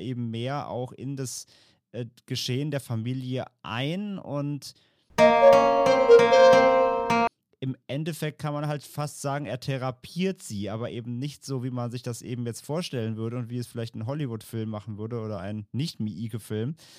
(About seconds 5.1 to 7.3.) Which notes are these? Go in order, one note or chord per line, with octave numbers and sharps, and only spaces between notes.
A#3 D#5
C#5
C#4
C4 C5
A#4
A#3
C5
C4
A#3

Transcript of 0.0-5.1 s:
eben mehr auch in das äh, Geschehen der Familie ein und